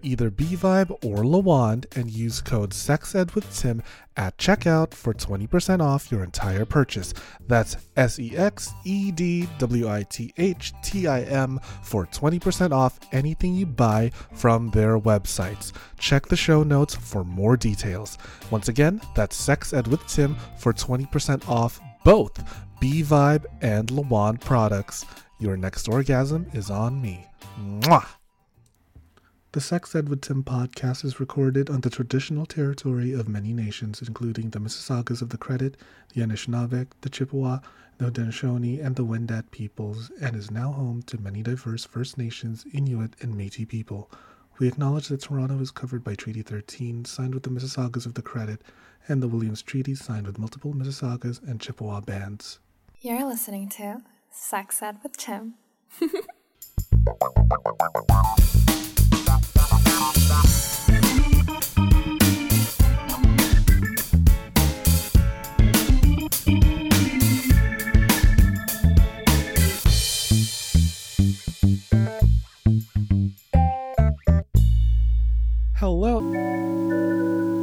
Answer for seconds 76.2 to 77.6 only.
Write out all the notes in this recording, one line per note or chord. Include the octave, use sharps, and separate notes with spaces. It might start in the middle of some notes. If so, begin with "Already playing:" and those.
Already playing: A2 F#3 C#4 E4
D5 F#5
B4 D5
B4